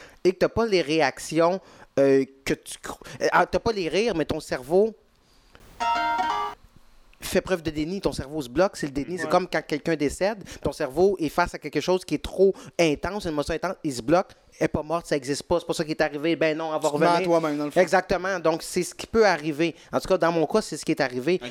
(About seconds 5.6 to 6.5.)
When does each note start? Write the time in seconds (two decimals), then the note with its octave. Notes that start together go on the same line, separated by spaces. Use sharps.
5.80 E5 F5 A#5
5.95 D#4 F5
6.18 D#4 F#4
6.30 G#4 B5 D6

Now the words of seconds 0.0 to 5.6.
et que tu pas les réactions euh, que tu. euh, ah, t'as pas les rires, mais ton cerveau